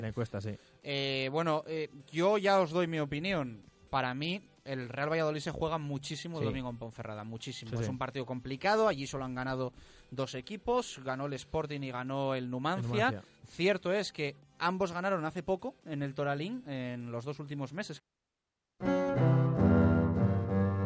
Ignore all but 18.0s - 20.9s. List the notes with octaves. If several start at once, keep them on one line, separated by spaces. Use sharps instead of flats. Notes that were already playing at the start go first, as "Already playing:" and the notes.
F#3 C#4
C3 E3
E2 G2
G2 A#2
G2